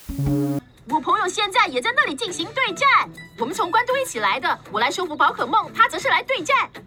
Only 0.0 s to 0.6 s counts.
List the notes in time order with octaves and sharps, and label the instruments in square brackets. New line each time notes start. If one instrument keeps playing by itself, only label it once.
[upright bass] C#4
[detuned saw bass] C#3
[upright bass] D4